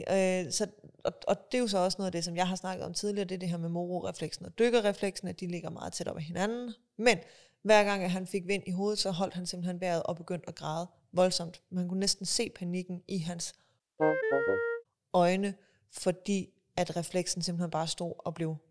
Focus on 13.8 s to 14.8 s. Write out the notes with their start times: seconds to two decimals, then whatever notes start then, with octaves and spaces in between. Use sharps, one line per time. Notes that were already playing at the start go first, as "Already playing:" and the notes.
14.00 D#3 C5
14.22 A4
14.31 C#3 A#4
14.47 G2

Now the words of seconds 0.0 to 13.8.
Ja. Øh, så, og, og det er jo så også noget af det, som jeg har snakket om tidligere, det er det her med moro-refleksen og dykkerrefleksen, at de ligger meget tæt op ad hinanden. Men hver gang, at han fik vind i hovedet, så holdt han simpelthen vejret og begyndte at græde voldsomt. Man kunne næsten se panikken i hans